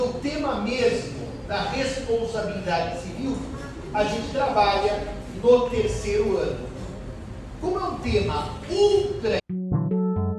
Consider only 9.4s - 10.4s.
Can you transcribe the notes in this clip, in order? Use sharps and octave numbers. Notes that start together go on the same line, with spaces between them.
F#3
A#2 D3 E3
F#3 A4
F#2 G#3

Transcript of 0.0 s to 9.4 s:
o tema mesmo da responsabilidade civil a gente trabalha no terceiro ano. Como é um tema ultra